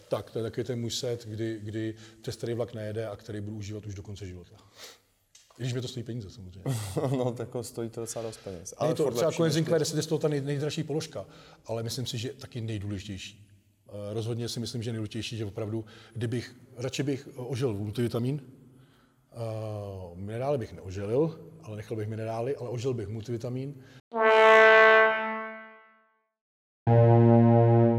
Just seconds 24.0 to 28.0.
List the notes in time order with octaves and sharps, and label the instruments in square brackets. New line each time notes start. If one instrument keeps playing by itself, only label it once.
[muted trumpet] A3
[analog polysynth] A#2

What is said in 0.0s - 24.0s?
Tak, to je takový ten můj set, kdy, kdy přes který vlak nejede a který budu užívat už do konce života. I když mi to stojí peníze samozřejmě. no, tak stojí to docela dost peněz. Ale to třeba Coenzym Q10 je z toho ta nej, nejdražší položka, ale myslím si, že taky nejdůležitější. Eh, rozhodně si myslím, že nejdůležitější, že opravdu, kdybych, radši bych ožil multivitamin, uh, minerály bych neoželil, ale nechal bych minerály, ale ožil bych multivitamin